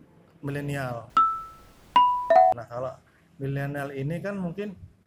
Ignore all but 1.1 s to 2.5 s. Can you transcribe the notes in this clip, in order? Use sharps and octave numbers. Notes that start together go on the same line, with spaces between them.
E6
B5
E5
F#5